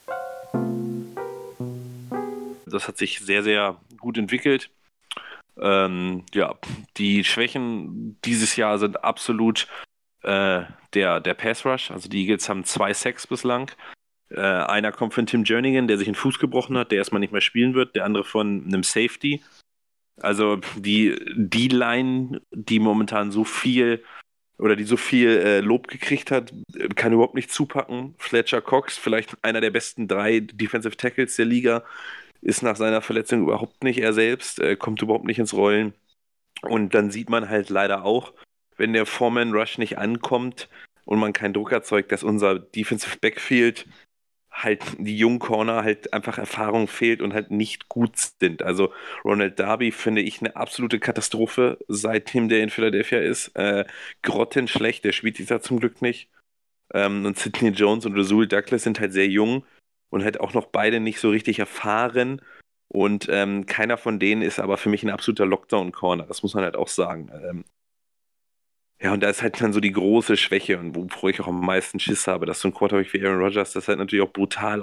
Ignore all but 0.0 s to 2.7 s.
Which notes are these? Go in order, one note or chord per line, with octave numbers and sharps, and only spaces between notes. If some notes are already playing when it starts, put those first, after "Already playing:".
C5 C#5 F5 F#5
C3 A3 B3 F4
G4 A#4 B4
B2
B3 G4 G#4